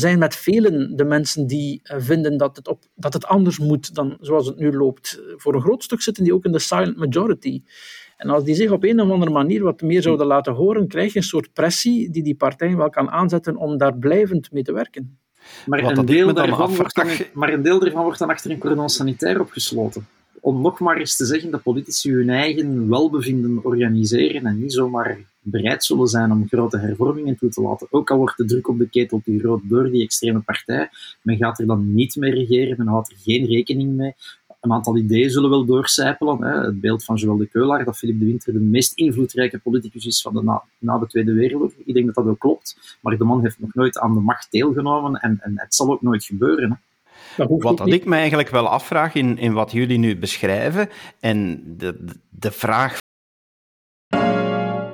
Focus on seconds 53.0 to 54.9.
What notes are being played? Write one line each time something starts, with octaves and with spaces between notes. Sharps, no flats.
A#2 F#3 G#3 C#4 D4 F5